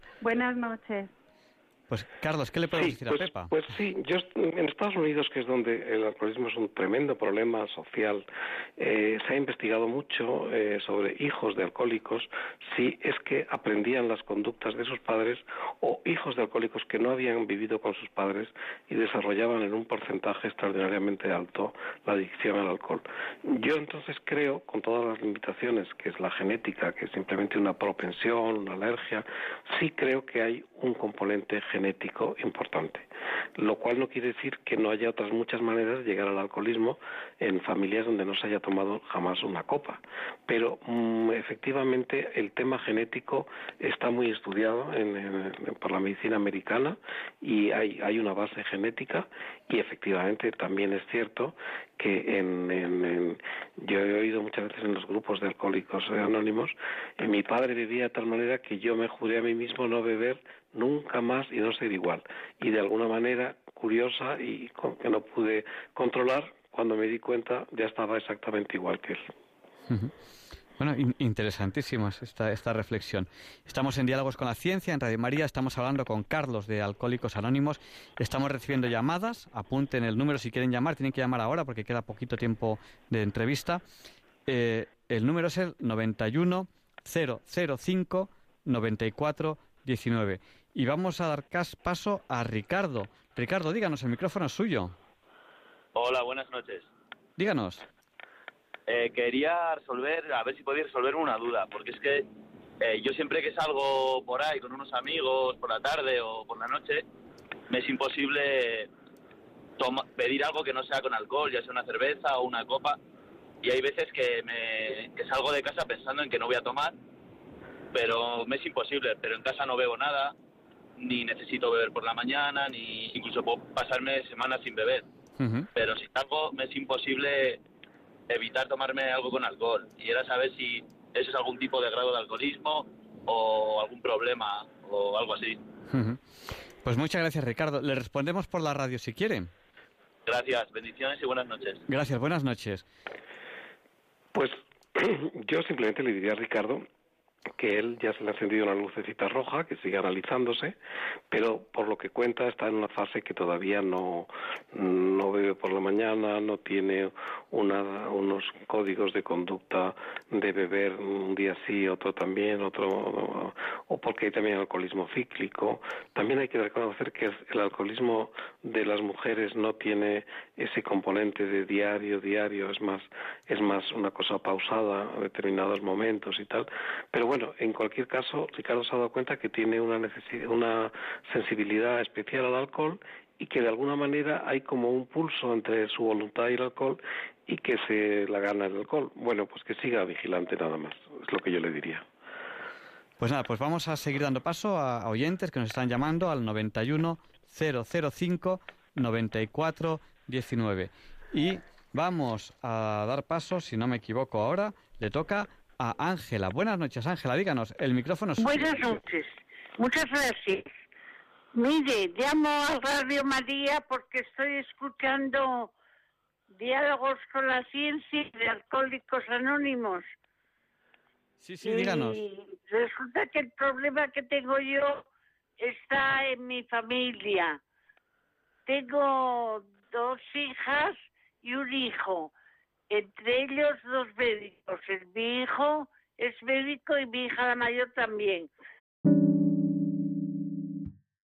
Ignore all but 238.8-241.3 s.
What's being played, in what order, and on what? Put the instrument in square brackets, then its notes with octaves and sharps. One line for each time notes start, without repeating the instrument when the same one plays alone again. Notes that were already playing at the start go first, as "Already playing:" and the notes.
[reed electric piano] E3 G3 C#4 D4